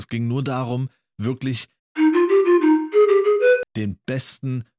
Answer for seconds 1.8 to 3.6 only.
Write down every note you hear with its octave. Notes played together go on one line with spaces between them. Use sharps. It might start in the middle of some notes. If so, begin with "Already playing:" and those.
D#4
F4
G4
F4
D#4
G#4
G4
G#4
B4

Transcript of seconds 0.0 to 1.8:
Es ging nur darum, wirklich